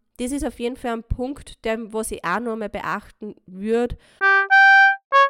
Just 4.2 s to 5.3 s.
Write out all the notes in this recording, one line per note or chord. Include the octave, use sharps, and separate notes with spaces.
G4
G5
C#5